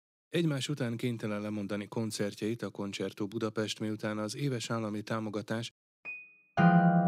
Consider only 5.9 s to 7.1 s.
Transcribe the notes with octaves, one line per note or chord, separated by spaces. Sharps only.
D#7
E3 F3 G#3 F5 G5 F#6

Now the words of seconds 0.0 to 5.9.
Egymás után kénytelen lemondani koncertjeit a Concerto Budapest, miután az éves állami támogatás